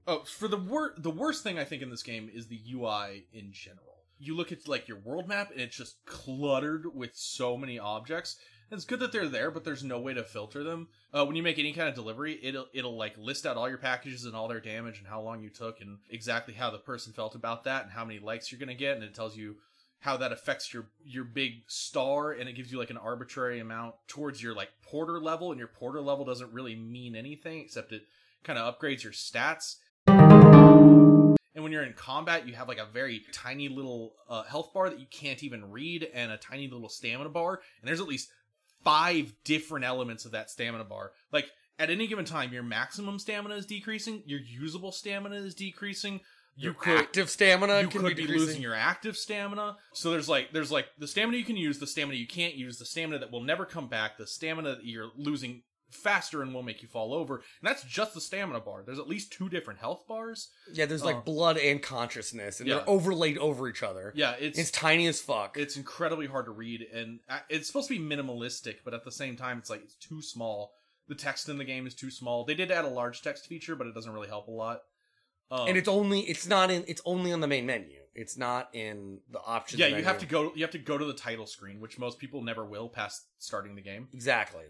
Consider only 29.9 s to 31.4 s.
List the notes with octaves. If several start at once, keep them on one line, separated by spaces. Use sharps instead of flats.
G3
D#3
G#3
D#3
D4